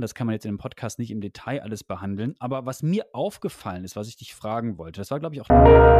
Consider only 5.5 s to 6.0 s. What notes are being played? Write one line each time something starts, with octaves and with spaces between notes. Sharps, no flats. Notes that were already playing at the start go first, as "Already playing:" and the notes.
Already playing: C#2 B2
A#4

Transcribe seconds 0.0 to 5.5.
Das kann man jetzt in dem Podcast nicht im Detail alles behandeln. Aber was mir aufgefallen ist, was ich dich fragen wollte, das war, glaube ich, auch